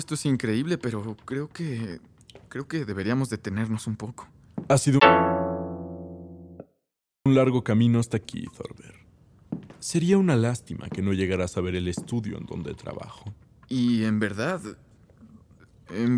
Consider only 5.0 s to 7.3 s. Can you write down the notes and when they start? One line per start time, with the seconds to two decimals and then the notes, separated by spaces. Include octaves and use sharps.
5.01 F2 E3 C#4 A4 C#5 A5